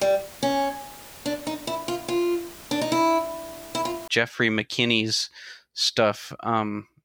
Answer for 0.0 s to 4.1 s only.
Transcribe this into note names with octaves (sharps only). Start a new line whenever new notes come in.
G3
C#4
D4
D#4
E4
F4
F4
D4
D#4
E4
E4
F4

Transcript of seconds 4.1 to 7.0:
Geoffrey McKinney's stuff. Um,